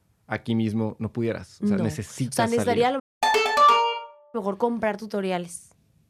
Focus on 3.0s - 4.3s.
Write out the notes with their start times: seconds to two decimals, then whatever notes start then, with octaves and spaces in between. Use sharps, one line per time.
3.23 A5
3.34 A4
3.46 A5
3.57 D5
3.68 A#4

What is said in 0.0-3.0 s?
aquí mismo, no pudieras. O sea, No. necesitas O sea, necesitaría a salir.